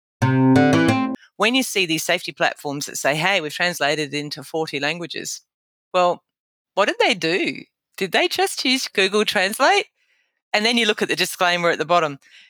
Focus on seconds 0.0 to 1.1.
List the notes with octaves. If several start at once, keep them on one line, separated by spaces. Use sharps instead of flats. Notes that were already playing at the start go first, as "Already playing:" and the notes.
C3
D3
E3
C4